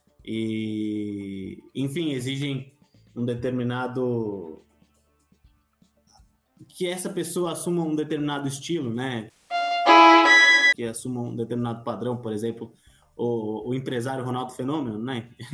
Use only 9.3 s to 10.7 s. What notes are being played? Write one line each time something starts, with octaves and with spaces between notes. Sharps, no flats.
F5
E4 G#4
G#6 B6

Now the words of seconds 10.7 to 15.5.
Que assuma um determinado padrão, por exemplo, o, o empresário Ronaldo Fenômeno, né?